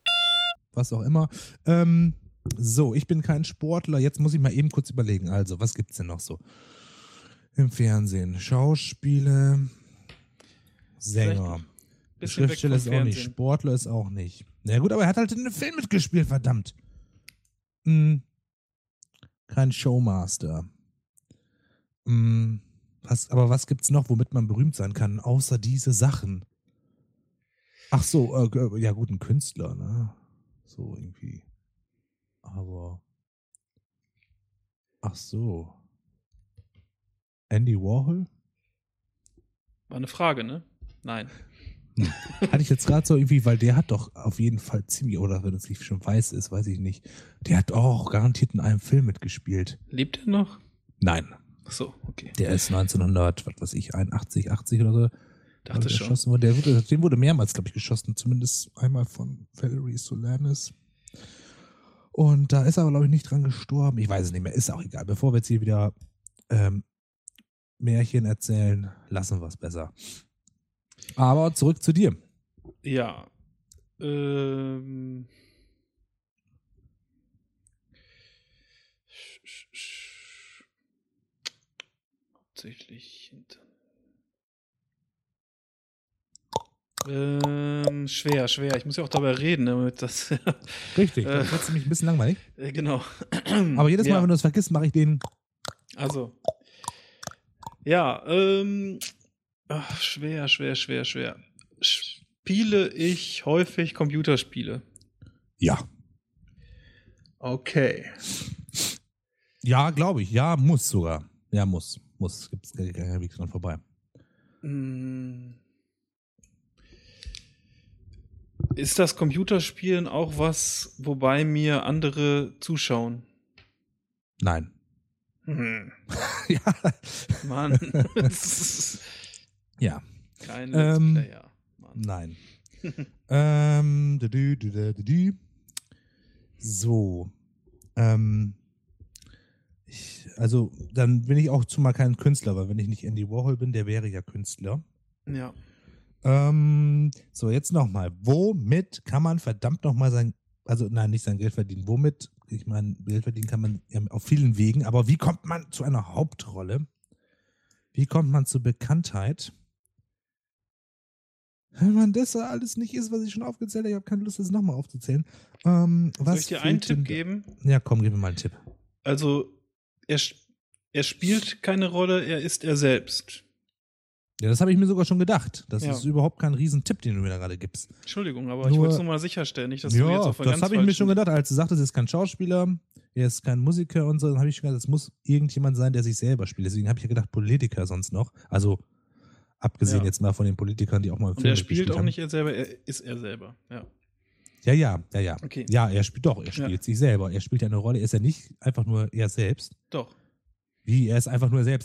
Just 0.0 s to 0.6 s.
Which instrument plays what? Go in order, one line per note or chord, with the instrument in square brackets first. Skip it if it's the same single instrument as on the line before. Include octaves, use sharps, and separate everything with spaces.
[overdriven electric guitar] F5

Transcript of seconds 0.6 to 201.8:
was auch immer. Ähm, so, ich bin kein Sportler. Jetzt muss ich mal eben kurz überlegen. Also, was gibt's denn noch so? Im Fernsehen. Schauspiele, Sänger. Schriftsteller ist auch nicht. Fernsehen. Sportler ist auch nicht. Na gut, aber er hat halt in einem Film mitgespielt, verdammt. Hm. Kein Showmaster. Hm. Was, aber was gibt's noch, womit man berühmt sein kann, außer diese Sachen? Ach so, äh, g- ja gut, ein Künstler, ne? So irgendwie. Aber. Ach so. Andy Warhol? War eine Frage, ne? Nein. Hatte ich jetzt gerade so irgendwie, weil der hat doch auf jeden Fall ziemlich, oder wenn es nicht schon weiß ist, weiß ich nicht. Der hat auch garantiert in einem Film mitgespielt. Lebt er noch? Nein, Ach so, okay. der ist 1900, was weiß ich, 81, 80 oder so. Dachte schon. geschossen. Der wurde, den wurde mehrmals, glaube ich, geschossen, zumindest einmal von Valerie Solanas. Und da ist er aber, glaube ich, nicht dran gestorben. Ich weiß es nicht mehr, ist auch egal. Bevor wir jetzt hier wieder ähm, Märchen erzählen, lassen wir es besser. Aber zurück zu dir. Ja. Ähm. Sch- sch- sch- Hauptsächlich hinter. Ähm, schwer, schwer. Ich muss ja auch dabei reden, damit das. Richtig, das wird nämlich ein bisschen langweilig. Äh, genau. Aber jedes Mal, Ja. wenn du es vergisst, mache ich den. Also. Ja, ähm. Ach, schwer, schwer, schwer, schwer. Spiele ich häufig Computerspiele? Ja. Okay. Ja, glaube ich. Ja, muss sogar. Ja, muss. Muss. Gibt es keinen Weg dran vorbei. Mm. Ist das Computerspielen auch was, wobei mir andere zuschauen? Nein. Hm. ja. Mann. Ja. Kein Ähm, Player. Mann. Nein. ähm, du, du, du. So. Ähm, ich, also, dann bin ich auch zumal kein Künstler, weil wenn ich nicht Andy Warhol bin, der wäre ja Künstler. Ja. Ähm, so, jetzt nochmal. Womit kann man verdammt nochmal sein, also nein, nicht sein Geld verdienen. Womit, ich meine, Geld verdienen kann man ja auf vielen Wegen, aber wie kommt man zu einer Hauptrolle? Wie kommt man zur Bekanntheit? Wenn man das alles nicht ist, was ich schon aufgezählt habe, ich habe keine Lust, das nochmal aufzuzählen. Ähm, was Soll ich dir einen Tipp geben? Ja, komm, gib mir mal einen Tipp. Also, er, er spielt keine Rolle, er ist er selbst. Ja, das habe ich mir sogar schon gedacht. Das Ja. ist überhaupt kein Riesentipp, den du mir da gerade gibst. Entschuldigung, aber ich Nur- wollte es nur mal sicherstellen, nicht, dass du jetzt ja, auf das habe ich mir schon gedacht, als du sagtest, er ist kein Schauspieler, er ist kein Musiker und so, dann habe ich schon gedacht, es muss irgendjemand sein, der sich selber spielt. Deswegen habe ich ja gedacht, Politiker sonst noch. Also abgesehen Ja. jetzt mal von den Politikern, die auch mal im Und er spielt auch haben. nicht er selber, er ist er selber. Ja. Ja, ja, ja, ja. Okay. Ja, er spielt doch, er spielt Ja. sich selber. Er spielt ja eine Rolle, er ist ja nicht einfach nur er selbst. Doch. Wie, er ist einfach nur er selbst.